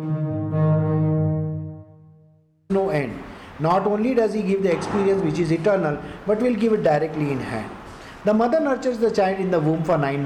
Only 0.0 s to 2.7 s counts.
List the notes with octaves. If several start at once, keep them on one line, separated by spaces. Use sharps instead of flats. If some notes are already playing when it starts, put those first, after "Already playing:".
Already playing: D#3
D3
G#2
D#3
D#3
G2